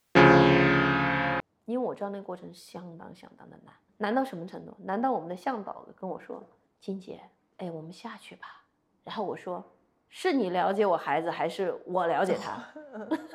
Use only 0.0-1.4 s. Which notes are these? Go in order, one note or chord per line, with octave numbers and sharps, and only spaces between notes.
D2 C#3 F3